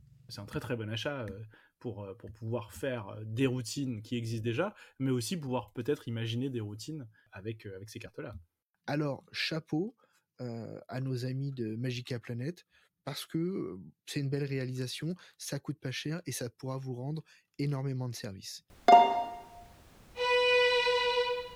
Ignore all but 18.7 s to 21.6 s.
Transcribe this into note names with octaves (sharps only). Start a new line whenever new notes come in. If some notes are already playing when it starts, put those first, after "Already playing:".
F5 A#5
B4